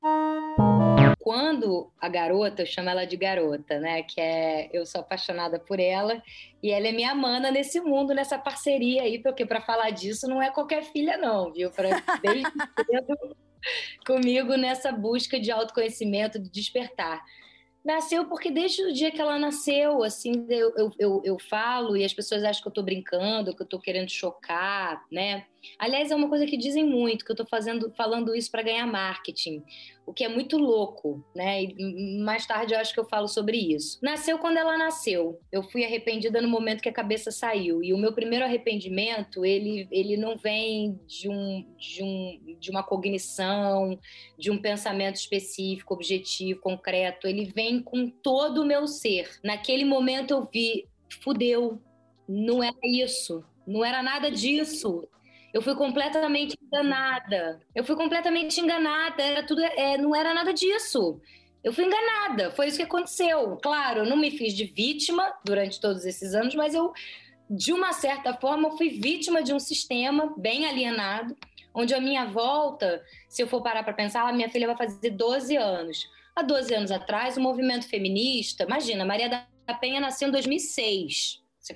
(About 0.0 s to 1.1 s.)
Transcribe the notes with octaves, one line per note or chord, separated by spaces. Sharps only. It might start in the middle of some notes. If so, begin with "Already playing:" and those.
D#4 A#5
B2 G#3 A#4
E4 D5
C#3